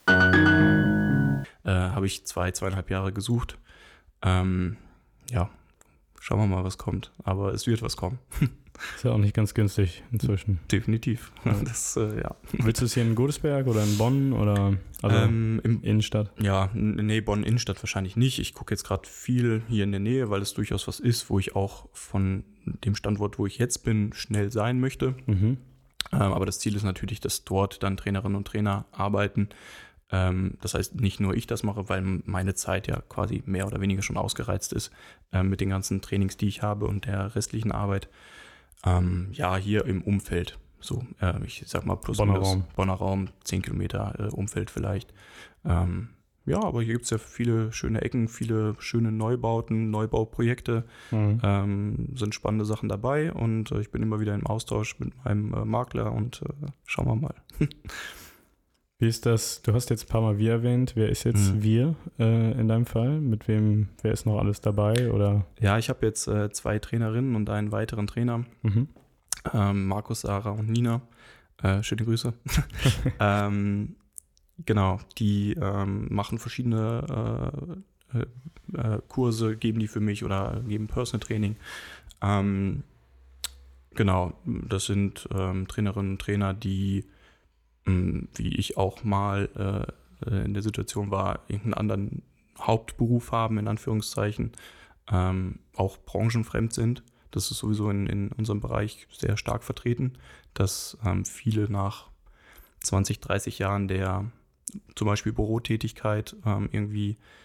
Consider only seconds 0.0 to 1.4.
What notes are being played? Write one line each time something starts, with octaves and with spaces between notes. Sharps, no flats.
F#2 F#6
F#6
D#3 G#6
F#6
G#1
G#1
C#3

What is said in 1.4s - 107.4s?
äh, habe ich zwei, zweieinhalb Jahre gesucht ähm, ja, schauen wir mal, was kommt. Aber es wird was kommen. Ist ja auch nicht ganz günstig inzwischen. Definitiv. Das, äh, ja. Willst du es hier in Godesberg oder in Bonn oder also ähm, im, Innenstadt? Ja, nee, Bonn Innenstadt wahrscheinlich nicht. Ich gucke jetzt gerade viel hier in der Nähe, weil es durchaus was ist, wo ich auch von dem Standort, wo ich jetzt bin, schnell sein möchte. Mhm. Ähm, aber das Ziel ist natürlich, dass dort dann Trainerinnen und Trainer arbeiten. Ähm, das heißt, nicht nur ich das mache, weil meine Zeit ja quasi mehr oder weniger schon ausgereizt ist äh, mit den ganzen Trainings, die ich habe und der restlichen Arbeit. Ähm, ja, hier im Umfeld. So, äh, ich sag mal plus Bonner Raum. Bonner Raum, 10 Kilometer äh, Umfeld vielleicht. Ähm, ja, aber hier gibt es ja viele schöne Ecken, viele schöne Neubauten, Neubauprojekte. Mhm. Ähm, sind spannende Sachen dabei und äh, ich bin immer wieder im Austausch mit meinem äh, Makler und äh, schauen wir mal. Wie ist das? Du hast jetzt ein paar Mal wir erwähnt. Wer ist jetzt mhm. wir äh, in deinem Fall? Mit wem, wer ist noch alles dabei? Oder? Ja, ich habe jetzt äh, zwei Trainerinnen und einen weiteren Trainer. Mhm. Ähm, Markus, Sarah und Nina. Äh, schöne Grüße. ähm, genau, die ähm, machen verschiedene äh, äh, äh, Kurse, geben die für mich oder geben Personal Training. Ähm, genau, das sind ähm, Trainerinnen und Trainer, die ähm, wie ich auch mal äh, äh, in der Situation war, irgendeinen anderen Hauptberuf haben, in Anführungszeichen, ähm, auch branchenfremd sind. Das ist sowieso in, in unserem Bereich sehr stark vertreten, dass ähm, viele nach 20, 30 Jahren der zum Beispiel Bürotätigkeit ähm, irgendwie